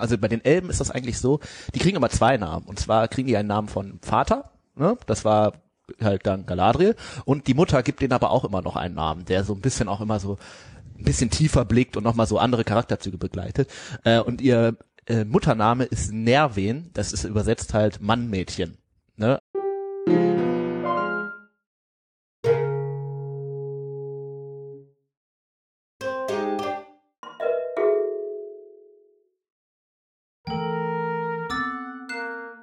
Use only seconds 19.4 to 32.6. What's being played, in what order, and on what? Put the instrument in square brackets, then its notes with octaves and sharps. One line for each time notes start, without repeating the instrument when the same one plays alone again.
[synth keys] G4
[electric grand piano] C#3 G#3 [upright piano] F3
[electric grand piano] B1 B3
[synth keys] D5 F5 C6
[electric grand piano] G#3 [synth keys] F6
[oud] C#3 A#4
C4
G#3 D#4 G4
D4 G4
[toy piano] C6
A#4 B4 D#5 E5
E4 F#4 G#4 A4 E5
[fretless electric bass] E3 A3 [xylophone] A4 G5 [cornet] A#4
[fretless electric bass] B3 C4 [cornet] F#5 [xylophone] D6 E6 A6
[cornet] A#3 [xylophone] F#6 C7 E7